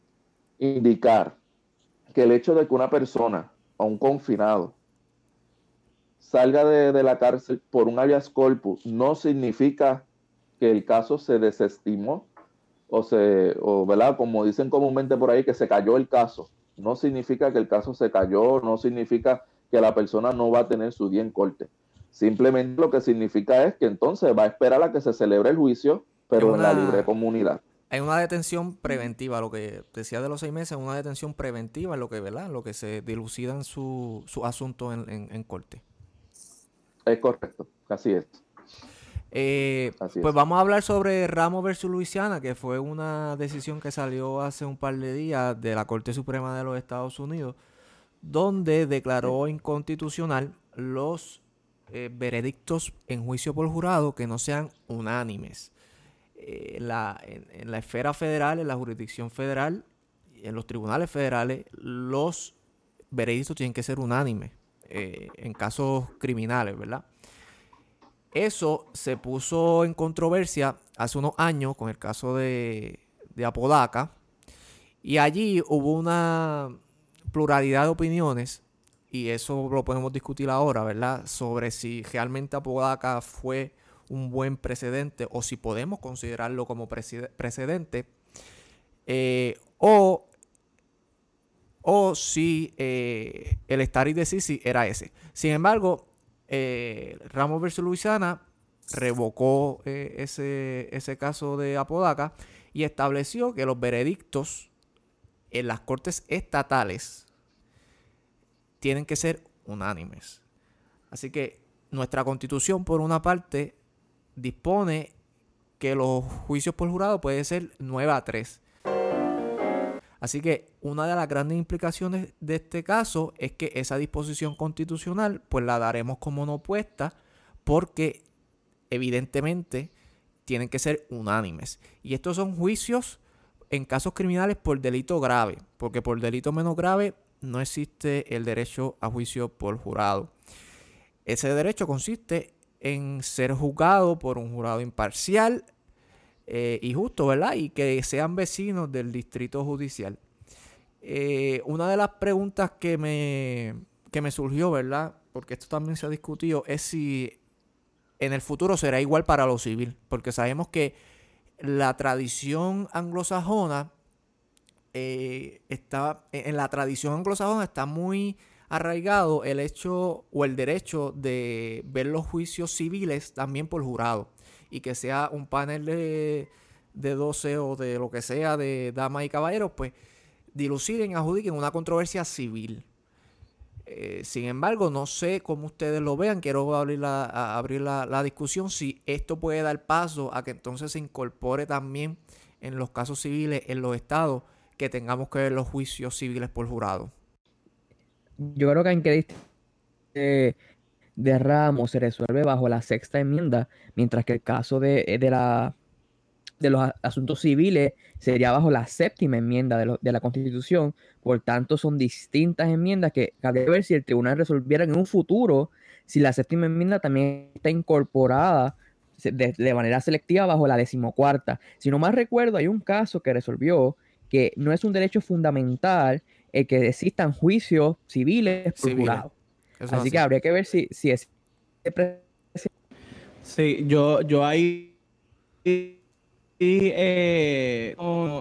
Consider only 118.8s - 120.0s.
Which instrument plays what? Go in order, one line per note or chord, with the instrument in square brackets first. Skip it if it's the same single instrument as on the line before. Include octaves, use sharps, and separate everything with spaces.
[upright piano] G3 F#4 A#4 C5 D5
F3 B3 D4 E5
A#3
G3 C4 C#4 D#4 F#4 G#4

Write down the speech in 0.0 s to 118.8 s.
indicar que el hecho de que una persona o un confinado salga de, la cárcel por un habeas corpus no significa que el caso se desestimó o se, o, ¿verdad? Como dicen comúnmente por ahí, que se cayó el caso. No significa que el caso se cayó, no significa que la persona no va a tener su día en corte. Simplemente lo que significa es que entonces va a esperar a que se celebre el juicio, pero en la libre comunidad. Hay una detención preventiva, lo que decía de los seis meses, una detención preventiva, lo que, ¿verdad? Lo que se dilucidan su, su asunto en, en, corte. Es correcto, así es. Eh, pues vamos a hablar sobre Ramos versus Luisiana, que fue una decisión que salió hace un par de días de la Corte Suprema de los Estados Unidos, donde declaró inconstitucional los eh, veredictos en juicio por jurado que no sean unánimes. Eh, la, en, la esfera federal, en la jurisdicción federal, en los tribunales federales, los veredictos tienen que ser unánimes eh, en casos criminales, ¿verdad? Eso se puso en controversia hace unos años con el caso de, de Apodaca. Y allí hubo una pluralidad de opiniones y eso lo podemos discutir ahora, ¿verdad? Sobre si realmente Apodaca fue un buen precedente o si podemos considerarlo como precedente eh, o, o si eh, el estar de Sisi era ese. Sin embargo, eh, Ramos versus Luisiana revocó ese, ese caso de Apodaca y estableció que los veredictos en las cortes estatales tienen que ser unánimes. Así que nuestra constitución, por una parte, dispone que los juicios por jurado pueden ser 9 a 3.